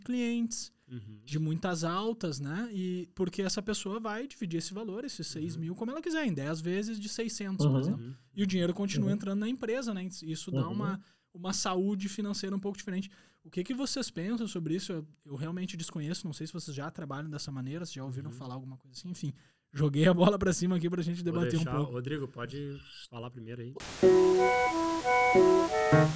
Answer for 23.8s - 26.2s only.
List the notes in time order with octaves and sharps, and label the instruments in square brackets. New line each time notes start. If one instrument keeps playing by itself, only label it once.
[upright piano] F#3 [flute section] E4
[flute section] B4 F#5 B5
E4
B4 F#5 B5
[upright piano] F#3 [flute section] E4
[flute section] A4 D#5 F#5
[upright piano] D#3